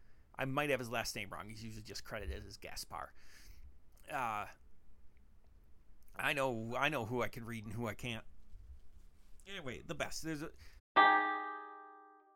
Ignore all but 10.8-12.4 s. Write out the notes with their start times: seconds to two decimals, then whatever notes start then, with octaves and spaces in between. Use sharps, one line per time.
10.96 D#4 G4 G#4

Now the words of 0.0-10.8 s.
I might have his last name wrong. He's usually just credited as Gaspar. Uh, I know I know who I can read and who I can't. Anyway, the best. There's a